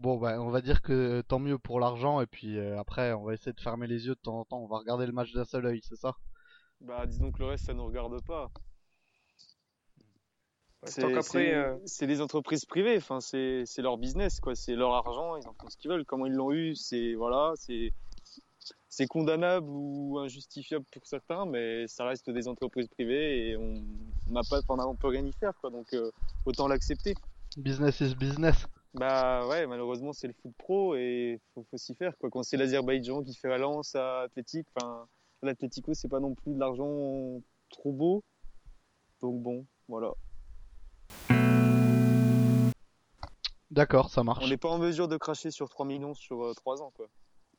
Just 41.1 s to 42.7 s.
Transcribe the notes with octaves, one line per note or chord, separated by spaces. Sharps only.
B2 F#3 A3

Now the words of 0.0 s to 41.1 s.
Bon, bah, on va dire que tant mieux pour l'argent et puis euh, après, on va essayer de fermer les yeux de temps en temps. On va regarder le match d'un seul œil, c'est ça? Bah, disons que le reste, ça nous regarde pas. C'est c'est- euh, des entreprises privées, enfin, c'est leur business, quoi. C'est leur argent, ils en font ce qu'ils veulent. Comment ils l'ont eu, c'est voilà, c'est c'est condamnable ou injustifiable pour certains, mais ça reste des entreprises privées et on n'a pas, enfin, on peut rien y faire, quoi. Donc euh, autant l'accepter. Business is business. Bah ouais, malheureusement c'est le foot pro et faut, faut s'y faire, quoi. Quand c'est l'Azerbaïdjan qui fait la lance à Athletic, enfin, l'Atlético c'est pas non plus de l'argent trop beau, donc bon, voilà.